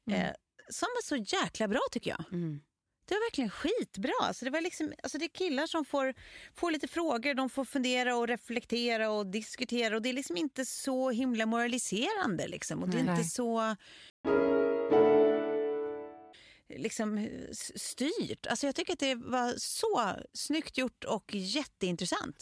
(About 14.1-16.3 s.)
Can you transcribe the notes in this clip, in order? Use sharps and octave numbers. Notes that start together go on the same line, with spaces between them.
C#4 E4 G#4 A#4
A3 D4 E4 A4 F#5